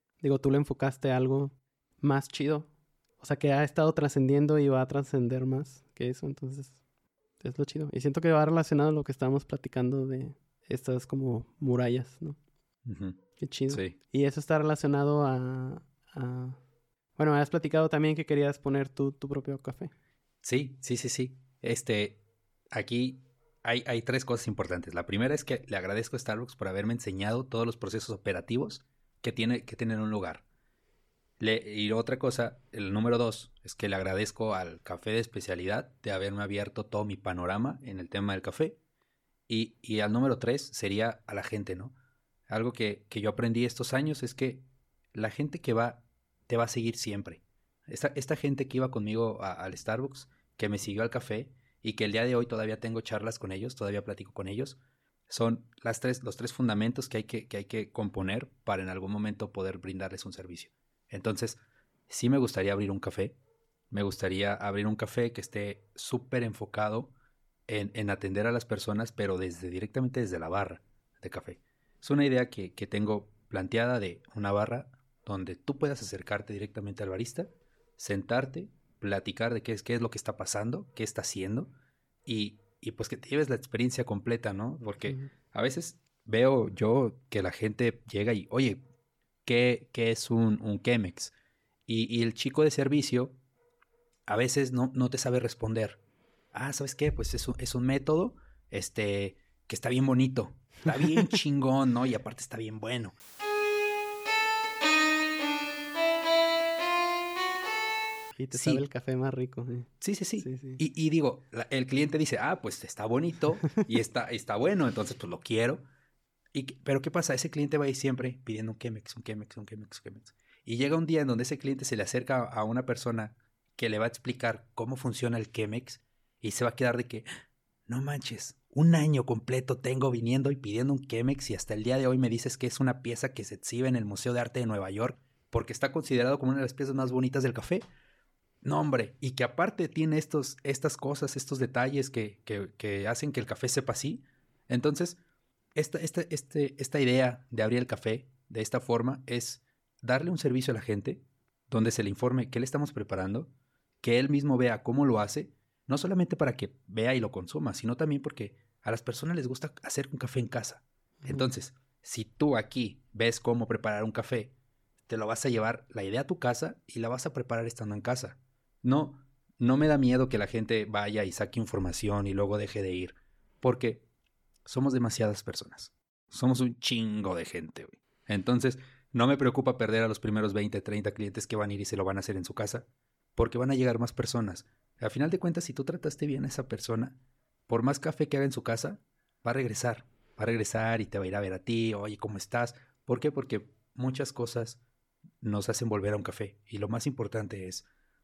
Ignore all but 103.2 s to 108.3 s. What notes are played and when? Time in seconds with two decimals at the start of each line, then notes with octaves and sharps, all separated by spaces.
103.40 G#4
104.25 A4
104.81 D#4
105.39 D4
105.95 E4
106.23 E4
106.79 F4
107.36 F#4
107.64 A4